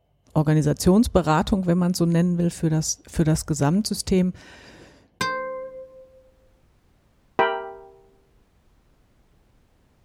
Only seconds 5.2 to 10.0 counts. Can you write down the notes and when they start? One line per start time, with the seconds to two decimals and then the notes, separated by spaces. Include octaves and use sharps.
5.21 C5
7.39 G4 A#4 E5 G5 B5